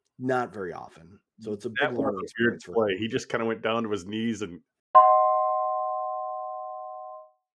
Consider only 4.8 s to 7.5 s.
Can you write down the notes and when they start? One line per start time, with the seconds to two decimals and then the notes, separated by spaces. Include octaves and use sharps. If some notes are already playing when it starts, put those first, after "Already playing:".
4.95 D#5 F#5 C6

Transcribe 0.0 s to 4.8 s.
Not very often. So it's a that big learning weird play. He just kind of went down to his knees and